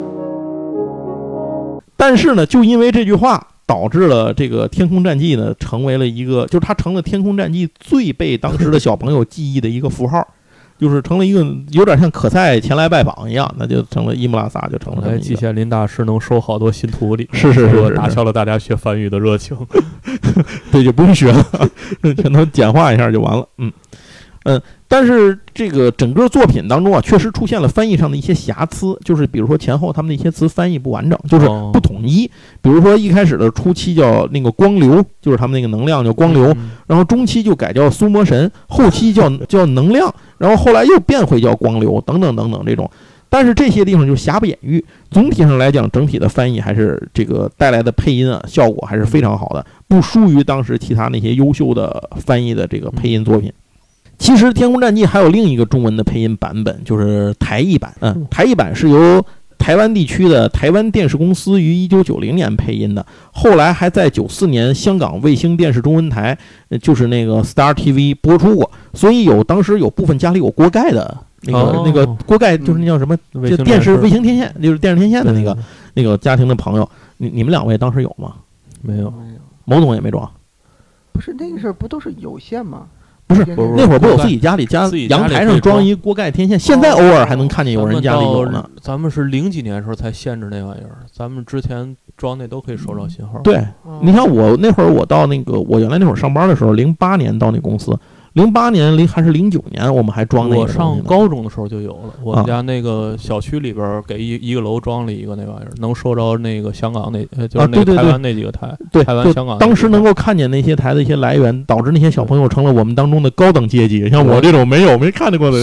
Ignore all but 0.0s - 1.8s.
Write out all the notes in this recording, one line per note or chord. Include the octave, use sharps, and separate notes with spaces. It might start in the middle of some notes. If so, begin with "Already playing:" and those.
Already playing: F#2 D#3 F#3 D#4
C#5
D#2 C#3 G#3 G#4
F#4
D#4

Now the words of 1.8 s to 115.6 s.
但是呢，就因为这句话，导致了这个《天空战记》呢，成为了一个，就是它成了《天空战记》最被当时的小朋友记忆的一个符号，就是成了一个有点像可赛前来拜访一样，那就成了伊木拉萨，就成了。季羡林大师能收好多新徒弟，是是是，打消了大家学梵语的热情，对，就不用学了，全都简化一下就完了，嗯。嗯，但是这个整个作品当中啊，确实出现了翻译上的一些瑕疵，就是比如说前后他们的一些词翻译不完整，就是不统一。比如说一开始的初期叫那个光流，就是他们那个能量叫光流，然后中期就改叫苏魔神，后期叫 叫能量，然后后来又变回叫光流，等等等等这种。但是这些地方就瑕不掩瑜，总体上来讲，整体的翻译还是这个带来的配音啊效果还是非常好的，不输于当时其他那些优秀的翻译的这个配音作品。其实《天空战记》还有另一个中文的配音版本，就是台译版。嗯，台译版是由台湾地区的台湾电视公司于一九九零年配音的，后来还在九四年香港卫星电视中文台，就是那个 Star TV 播出过，所以有当时有部分家里有锅盖的那个那个锅盖，就是那叫什么？就电视卫星天线，就是电视天线的那个那个家庭的朋友，你你们两位当时有吗？没有，没有。某总也没装。不是那个事儿，不都是有线吗？不是，那会儿不有自己家里家阳台上装一锅盖天线，现在偶尔还能看见有人家里有呢。咱们是零几年时候才限制那玩意儿，咱们之前装那都可以收着信号。对，你看我那会儿我到那个我原来那会儿上班的时候，零八年到那公司。零八年零还是零九年，我们还装那个。我上高中的时候就有了，我们家那个小区里边给一一个楼装了一个那玩意儿，能收着那个香港那就是那个台湾那几个台，对台湾香港。当时能够看见那些台的一些来源，导致那些小朋友成了我们当中的高等阶级。像我这种没有没看见过的。